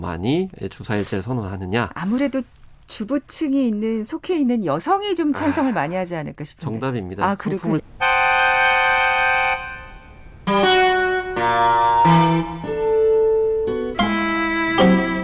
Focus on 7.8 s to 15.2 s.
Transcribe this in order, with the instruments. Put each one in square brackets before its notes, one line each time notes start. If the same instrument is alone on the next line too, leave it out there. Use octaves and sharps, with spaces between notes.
[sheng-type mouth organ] C5 F#5 G5 A5 D#6 G6
[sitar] G3
F#4
A#2
E3
[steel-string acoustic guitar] D4 A4
B3 F#4
[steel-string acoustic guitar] G#3 G#5 [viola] E4 [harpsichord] F5 C6
[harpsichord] F#3 C4 G4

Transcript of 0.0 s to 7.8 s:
많이 주사일제를 선호하느냐? 아무래도 주부층이 있는 속해 있는 여성이 좀 찬성을 아, 많이 하지 않을까 싶은데. 정답입니다. 아, 상품을